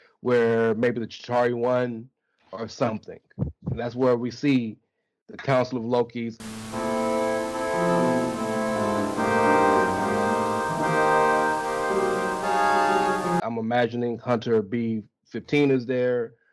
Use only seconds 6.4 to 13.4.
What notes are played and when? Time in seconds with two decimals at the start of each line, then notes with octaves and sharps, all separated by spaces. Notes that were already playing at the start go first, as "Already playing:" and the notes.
Already playing: A2
6.72 A#2 C4 E4 A4
7.53 C4 E4 A4
7.73 F3
7.86 C3
7.94 B2
8.14 A#2
8.34 A2 C4 E4 A4
8.55 A2
8.75 G#2
8.95 G2
9.16 A2 A#3 D#4 G4 C5
9.43 G2
9.71 F#2
9.98 G#2 A#3 D#4 G4 C5
10.25 A2
10.69 E3
10.80 D#3 A#3 D#4 G4 C5
11.61 A#3 D#4 G4 C5
11.90 G3
12.02 F#3
12.42 G3 D#4 G#4 C#5 F5 A5
12.69 G3
12.88 G3
12.96 F#3
13.23 F3 D#4 G#4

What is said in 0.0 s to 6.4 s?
where maybe the Chitauri one or something. And that's where we see the Council of Lokis.